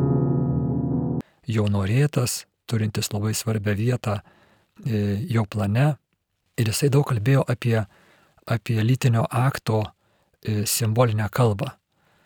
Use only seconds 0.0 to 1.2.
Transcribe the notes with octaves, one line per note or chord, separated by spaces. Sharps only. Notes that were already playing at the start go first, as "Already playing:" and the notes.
Already playing: E1 C#3 F3
E2
F3
E1
C#3
E2